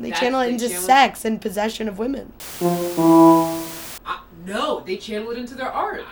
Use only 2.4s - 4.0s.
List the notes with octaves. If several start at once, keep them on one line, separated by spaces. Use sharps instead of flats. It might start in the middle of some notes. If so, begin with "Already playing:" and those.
F3
E3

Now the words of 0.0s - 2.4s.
They That's- channel it they into channel- sex and possession of women.